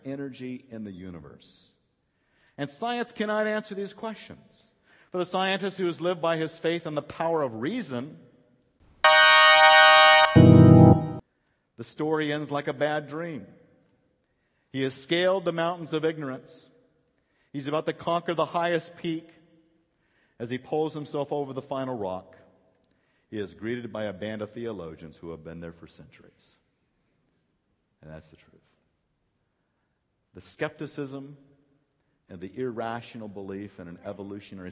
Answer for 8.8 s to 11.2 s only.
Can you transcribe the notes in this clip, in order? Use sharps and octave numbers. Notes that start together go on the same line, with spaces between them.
D#5 G5 A#5 C#6 F#6
G2 B2 D#3 E3